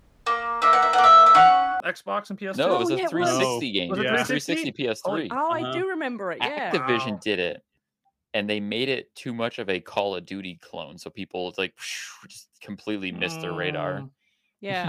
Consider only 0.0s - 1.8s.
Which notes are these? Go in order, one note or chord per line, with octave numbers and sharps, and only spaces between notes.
A#3
A#3 E5
F#5
E5
F#5
A#3
E5
E5
C#4 F#5